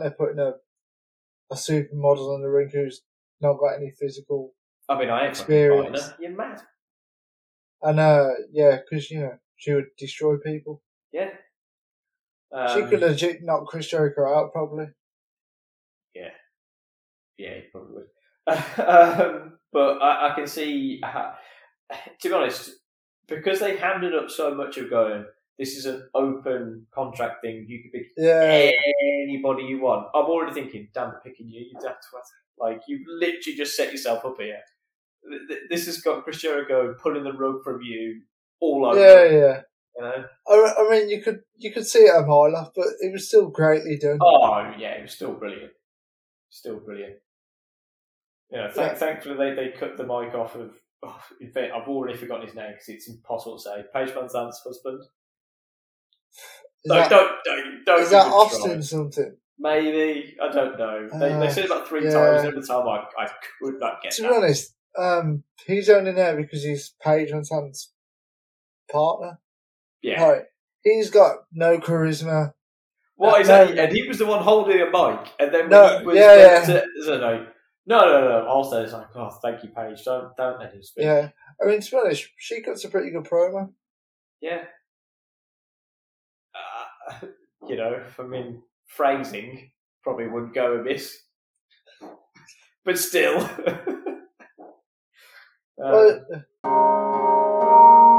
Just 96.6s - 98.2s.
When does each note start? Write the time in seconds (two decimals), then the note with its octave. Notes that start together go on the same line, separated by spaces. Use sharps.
96.64 C#3 G#3 D#4 G4
97.13 C#3 G#3 D#4 G4
97.60 A#3 D#4 G4 A#4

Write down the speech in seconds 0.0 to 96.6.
they're putting a a supermodel in the ring who's not got any physical. I mean, I ain't Experience. Experience. You're mad. And uh, yeah, because you know she would destroy people. Yeah. she Um, could legit knock Chris Jericho out, probably. Yeah, Yeah, he probably would. um, but I, I can see, how, to be honest, because they hammed up so much of going, this is an open contract thing. You could pick Yeah, anybody you want. I'm already thinking, damn, picking you. You daft twat. Like you've literally just set yourself up here. Th- th- This has got Chris Jericho pulling the rug from you all over. yeah, yeah. You know? I, I mean, you could you could see it a mile off, but it was still greatly done. Oh yeah, it was still brilliant. Still brilliant. Yeah, thank, Yeah. thankfully they, they cut the mic off of. Oh, in fact, I've already forgotten his name because it's impossible to say. Paige VanZant's husband. Is No, that, don't don't don't. is that Austin try. something? Maybe I don't know. They, Uh, they said about three yeah. times. Every time I, I could not get To that. be honest, um, he's only there because he's Paige VanZant's partner. Yeah. Right. He's got no charisma. What No, is that? no. And he was the one holding a mic, and then No, he was yeah, yeah. to- so no, no, no, no. Also, it's like, oh, thank you, Paige. Don't don't let him speak. Yeah. I mean, to be honest, she cuts a pretty good promo. Yeah. Uh, you know, I mean, phrasing probably wouldn't go amiss. But still. Uh, But